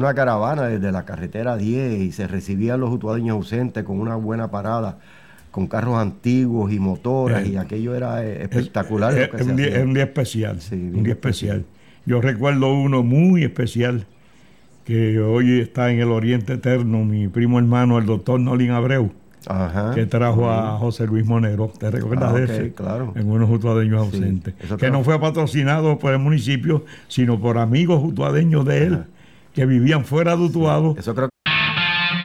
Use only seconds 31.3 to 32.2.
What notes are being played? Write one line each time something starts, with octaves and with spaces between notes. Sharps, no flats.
D#3 A3
F3